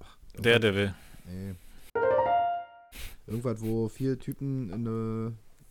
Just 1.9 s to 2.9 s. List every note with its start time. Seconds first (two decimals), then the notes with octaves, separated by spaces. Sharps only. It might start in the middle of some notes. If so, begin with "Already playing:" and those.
1.95 A#4
2.03 C5
2.11 D5
2.18 A#5
2.26 F5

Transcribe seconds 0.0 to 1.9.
Daredevil. Nee.